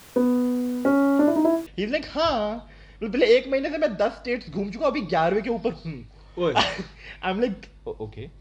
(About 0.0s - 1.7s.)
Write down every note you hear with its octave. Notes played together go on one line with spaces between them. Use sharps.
B3
C#4
D4
E4
D#4
E4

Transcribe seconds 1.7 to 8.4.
ही इज़ लाइक हाँ पहले एक महीने से मैं दस स्टेट्स घूम चुका हूँ, अभी ग्यारहवें के ऊपर हूँ। आई एम लाइक ओके